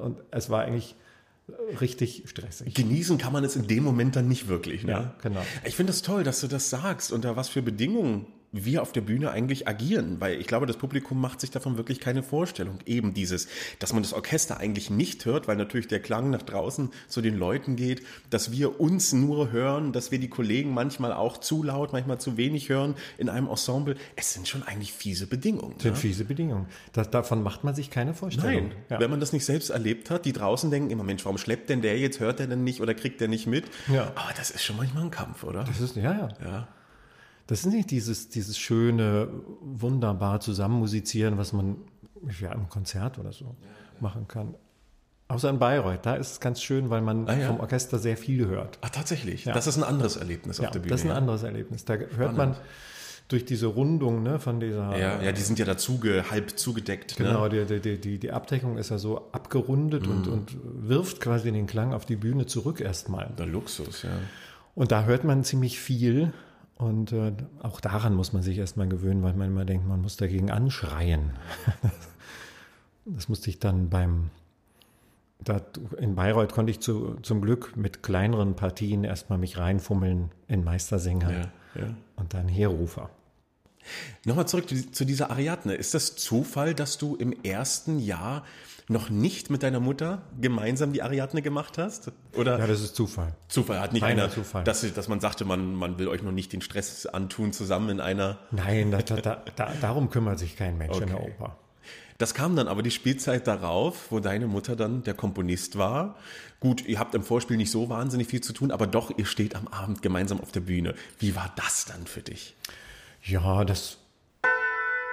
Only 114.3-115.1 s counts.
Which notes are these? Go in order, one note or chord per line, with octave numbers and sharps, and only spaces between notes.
A4 B4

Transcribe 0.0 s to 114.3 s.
Und es war eigentlich richtig stressig. Genießen kann man es in dem Moment dann nicht wirklich. Ne? Ja, genau. Ich finde es toll, dass du das sagst, unter was für Bedingungen wir auf der Bühne eigentlich agieren, weil ich glaube, das Publikum macht sich davon wirklich keine Vorstellung. Eben dieses, dass man das Orchester eigentlich nicht hört, weil natürlich der Klang nach draußen zu den Leuten geht, dass wir uns nur hören, dass wir die Kollegen manchmal auch zu laut, manchmal zu wenig hören in einem Ensemble. Es sind schon eigentlich fiese Bedingungen. sind ne? fiese Bedingungen. Das, davon macht man sich keine Vorstellung. Nein, Ja. wenn man das nicht selbst erlebt hat, die draußen denken immer, Mensch, warum schleppt denn der jetzt, hört der denn nicht oder kriegt der nicht mit? Ja. Aber das ist schon manchmal ein Kampf, oder? Das ist, ja, ja. Ja. Das ist nicht dieses, dieses schöne, wunderbar zusammenmusizieren, was man ja im Konzert oder so machen kann. Außer in Bayreuth, da ist es ganz schön, weil man Ah, ja. vom Orchester sehr viel hört. Ach, tatsächlich. Ja. Das ist ein anderes Erlebnis auf der Bühne. das ist ein anderes Erlebnis. Da hört man durch diese Rundung ne, von dieser. Ja, ja, die sind ja dazu ge, halb zugedeckt. Genau, Ne? die, die, die, die Abdeckung ist ja so abgerundet und, Mhm. und wirft quasi den Klang auf die Bühne zurück erstmal. Der Luxus, ja. Und da hört man ziemlich viel. Und äh, auch daran muss man sich erstmal gewöhnen, weil man immer denkt, man muss dagegen anschreien. das musste ich dann beim, da, in Bayreuth konnte ich zu, zum Glück mit kleineren Partien erstmal mich reinfummeln in Meistersänger Ja, ja. und dann Heerrufer. Nochmal zurück zu, zu dieser Ariadne. Ist das Zufall, dass du im ersten Jahr noch nicht mit deiner Mutter gemeinsam die Ariadne gemacht hast? Oder Ja, das ist Zufall. Zufall hat nicht Reiner einer, Zufall. Dass, dass man sagte, man, man will euch noch nicht den Stress antun zusammen in einer. Nein, da, da, da, darum kümmert sich kein Mensch in der Okay. Oper. Das kam dann aber die Spielzeit darauf, wo deine Mutter dann der Komponist war. Gut, ihr habt im Vorspiel nicht so wahnsinnig viel zu tun, aber doch, ihr steht am Abend gemeinsam auf der Bühne. Wie war das dann für dich? Ja, das,